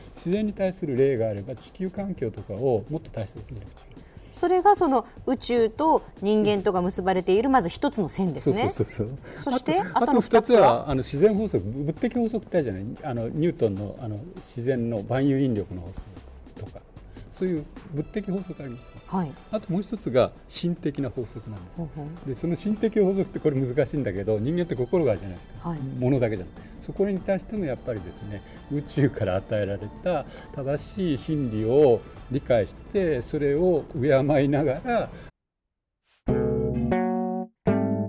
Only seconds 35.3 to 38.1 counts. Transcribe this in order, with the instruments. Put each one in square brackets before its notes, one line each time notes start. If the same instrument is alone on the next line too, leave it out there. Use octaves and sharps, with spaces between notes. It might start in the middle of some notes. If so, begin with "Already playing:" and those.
[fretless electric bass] C#2 B2 G#3 [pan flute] A4
[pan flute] A#3
[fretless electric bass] F#3
[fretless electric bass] G#2 G3 A3 [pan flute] C4